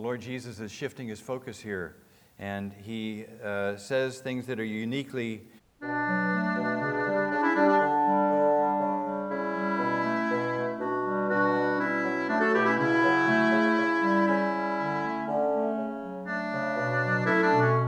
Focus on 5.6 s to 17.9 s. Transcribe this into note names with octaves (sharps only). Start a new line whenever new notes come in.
B2 D4
F#3
A3
B2
C#3
G3
C#3 D4
C#4 E4
G3 D4
D4
D3 D4
G3
D3
G3
C#3
G3
C#3 C#4 E4
G3
B2
A3
B2
A3
B2 D4 F#4
G3
B2 D4 F#4
G3
B2 C#4 E4
F#3
A3 D4
F#4 A4
B2 E4 G4
C#4 E4
C#3 C#4 E4
F#3
A3
C#3
C#3
G3
C#3 C#4 E4
G3
D3
A3
D3 C#4
A3
C#3
F#3
A3 D4
C#3
B2
F#3
A3 C#4 E4
D4
B2
C#4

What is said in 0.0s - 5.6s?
Lord Jesus is shifting his focus here, and he uh, says things that are uniquely